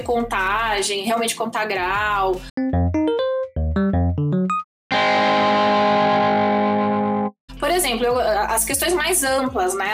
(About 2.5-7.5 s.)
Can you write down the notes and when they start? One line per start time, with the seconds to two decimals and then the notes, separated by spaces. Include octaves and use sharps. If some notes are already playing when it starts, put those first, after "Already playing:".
2.57 C4
2.73 F2
2.94 D#4
3.08 A#4
3.19 C5
3.56 D#2
3.76 G3
3.93 F2
4.18 D3
4.33 F#3
4.50 D#6
4.92 G#3 C4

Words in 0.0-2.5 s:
Contagem, realmente contar grau.